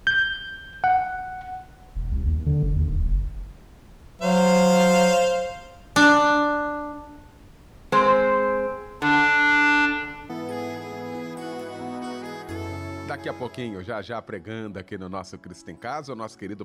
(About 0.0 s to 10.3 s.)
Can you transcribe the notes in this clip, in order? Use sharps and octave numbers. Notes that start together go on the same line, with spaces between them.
G6
F#5
E1
C2
D#2
D3
F#1
D#2
D1
F#1
F#3 C5 F5
D4
G#3 C4 C5
D3 D4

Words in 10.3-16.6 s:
Daqui a pouquinho, já já pregando aqui no nosso Cristo em Casa, o nosso querido